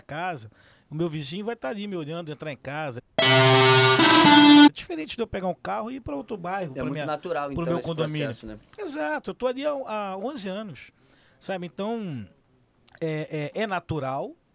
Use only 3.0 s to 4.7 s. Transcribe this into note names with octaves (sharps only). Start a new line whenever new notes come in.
G4 E5
D#4 E4
D4